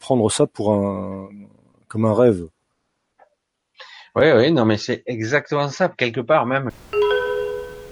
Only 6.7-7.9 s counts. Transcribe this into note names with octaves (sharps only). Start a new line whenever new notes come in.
G#4
B5
B4